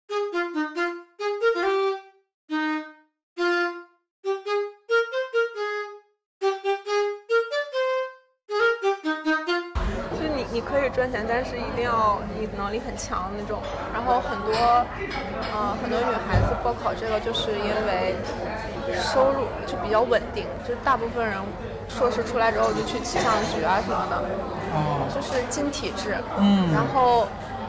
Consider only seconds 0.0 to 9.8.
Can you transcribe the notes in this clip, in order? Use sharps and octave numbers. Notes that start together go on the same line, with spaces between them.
G#4
F4
D#4
F4
G#4
A#4
F4
G4
D#4
F4
G4
G#4
A#4
C5
A#4
G#4
G4
G4
G#4
A#4
D5
C5
G#4
A#4
G4
D#4
D#4
F4